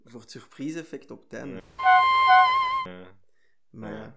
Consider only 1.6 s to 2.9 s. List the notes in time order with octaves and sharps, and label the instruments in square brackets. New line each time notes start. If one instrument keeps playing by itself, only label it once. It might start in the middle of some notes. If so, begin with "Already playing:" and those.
[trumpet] F#5 [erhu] C6
[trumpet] F#5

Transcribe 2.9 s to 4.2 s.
Ja. Maar ja.